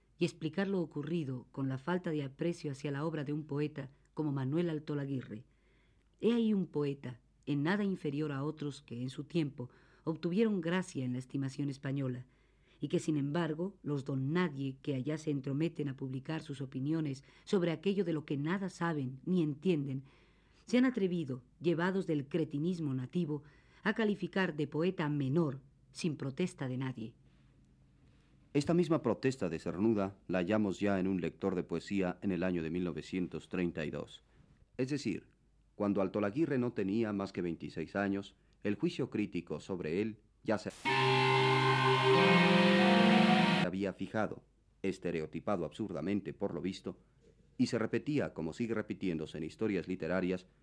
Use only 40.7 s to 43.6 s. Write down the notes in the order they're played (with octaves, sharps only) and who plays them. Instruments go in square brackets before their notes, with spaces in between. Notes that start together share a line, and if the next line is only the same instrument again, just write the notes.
[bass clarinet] C3 [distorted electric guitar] D#4 A5 [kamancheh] G#5 C6
[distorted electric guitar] E3 D#4 [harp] F3 G3 G4
[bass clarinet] A3 [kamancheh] A#3 F#5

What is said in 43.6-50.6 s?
había fijado, estereotipado absurdamente por lo visto, y se repetía, como sigue repitiéndose en historias literarias,